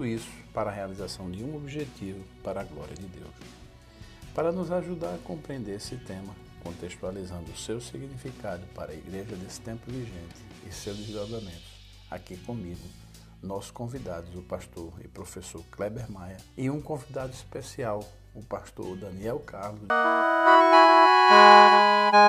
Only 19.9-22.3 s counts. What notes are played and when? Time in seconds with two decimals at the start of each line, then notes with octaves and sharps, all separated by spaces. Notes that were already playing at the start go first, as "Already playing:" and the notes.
Already playing: A#3 D#5 F#5
20.04 E4
20.46 F#4 B5
20.60 C#6
20.72 G#5 B5
20.88 F#4
21.30 G#3
21.71 G#3
22.13 G#3 G#5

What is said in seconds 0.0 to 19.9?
isso para a realização de um objetivo para a glória de Deus. Para nos ajudar a compreender esse tema, contextualizando o seu significado para a igreja desse tempo vigente e seus desdobramentos, aqui comigo nossos convidados, o pastor e professor Kleber Maia, e um convidado especial, o pastor Daniel Carlos